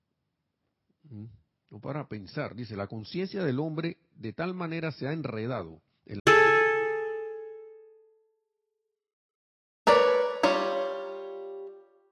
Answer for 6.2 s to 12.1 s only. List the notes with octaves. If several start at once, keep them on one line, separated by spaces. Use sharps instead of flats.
G#4 A4
A#4 B4 C#5 D5
G3 F4 C#5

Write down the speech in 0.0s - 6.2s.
No para pensar, dice, la conciencia del hombre de tal manera se ha enredado en